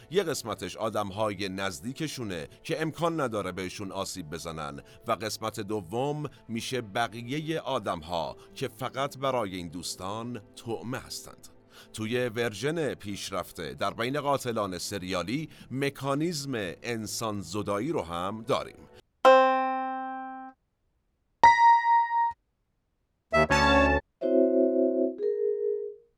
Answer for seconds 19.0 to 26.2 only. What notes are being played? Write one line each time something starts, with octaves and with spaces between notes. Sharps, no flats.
C4
A#5 B6
D#2 E5
D2 C#4 C#5 A5
C4 E4 F#4 C5 C#5 E5
G#4 A#4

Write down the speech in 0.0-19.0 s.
یه قسمتش آدم های نزدیکشونه که امکان نداره بهشون آسیب بزنن و قسمت دوم میشه بقیه آدم ها که فقط برای این دوستان تعمه هستند. توی ورژن پیشرفته در بین قاتلان سریالی مکانیزم انسان زدایی رو هم داریم.